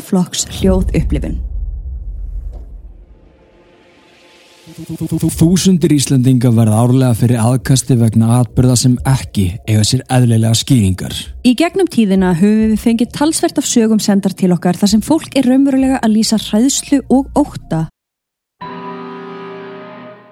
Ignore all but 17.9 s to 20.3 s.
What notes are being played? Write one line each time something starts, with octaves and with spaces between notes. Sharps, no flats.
B2 F3 G#3 B3 C#4 G4 B5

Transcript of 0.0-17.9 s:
flokks hljóð upplifun. Þúsundir Íslandinga verða árlega fyrir aðkasti vegna atbyrða sem ekki eiga sér eðlilega skýringar. Í gegnum tíðina höfum við fengið talsvert af sögum sendar til okkar þar sem fólk er raunverulega að lýsa hræðslu og óta